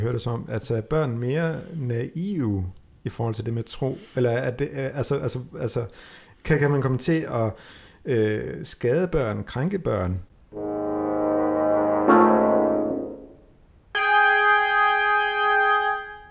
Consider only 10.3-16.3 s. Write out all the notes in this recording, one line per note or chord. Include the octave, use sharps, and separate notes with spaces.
D#2 G#2
A3 C#4 F4
G#4 G5